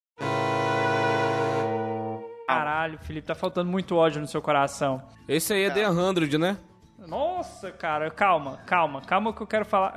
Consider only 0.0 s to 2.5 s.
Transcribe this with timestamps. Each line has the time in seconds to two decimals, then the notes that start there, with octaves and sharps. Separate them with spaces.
0.20 A2 C#3 A3 F4 A#4 B4